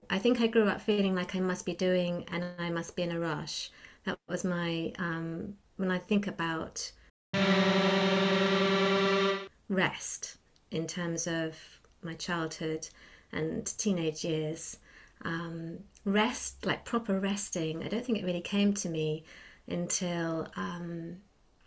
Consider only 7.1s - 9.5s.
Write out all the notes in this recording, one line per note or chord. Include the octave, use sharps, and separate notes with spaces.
F#3 G3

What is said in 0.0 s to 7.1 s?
I think I grew up feeling like I must be doing and I must be in a rush. That was my um, when I think about